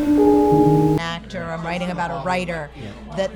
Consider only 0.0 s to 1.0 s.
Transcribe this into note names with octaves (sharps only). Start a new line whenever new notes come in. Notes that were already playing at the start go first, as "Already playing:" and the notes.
Already playing: D4
G#4
D#3